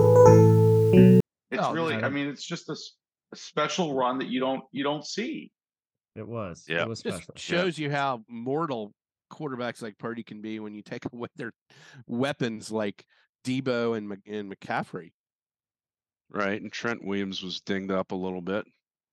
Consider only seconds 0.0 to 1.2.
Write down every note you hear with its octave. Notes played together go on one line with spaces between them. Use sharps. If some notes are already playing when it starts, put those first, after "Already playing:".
Already playing: A2 E3 G#4 A4 B4
B4
A2 E3 A4
B2 F#3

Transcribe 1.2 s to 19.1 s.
It's No, really. no. I mean, it's just a, s- a special run that you don't you don't see. It was. Yeah. it was just special. shows you how mortal quarterbacks like Purdy can be when you take away their weapons like Deebo and Mc- and McCaffrey. Right, and Trent Williams was dinged up a little bit.